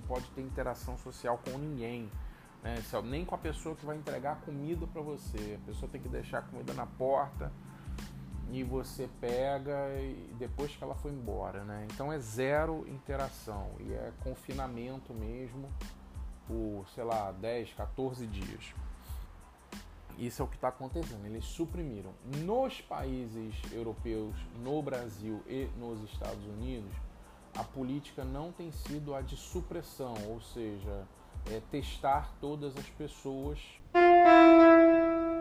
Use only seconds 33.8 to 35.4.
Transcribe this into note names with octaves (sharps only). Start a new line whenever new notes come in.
F4
E4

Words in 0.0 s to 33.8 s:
pode ter interação social com ninguém, né? Nem com a pessoa que vai entregar comida para você. A pessoa tem que deixar a comida na porta e você pega e depois que ela foi embora, né? Então é zero interação e é confinamento mesmo por, sei lá, 10, 14 dias. Isso é o que está acontecendo. Eles suprimiram. Nos países europeus, no Brasil e nos Estados Unidos, a política não tem sido a de supressão, ou seja, é testar todas as pessoas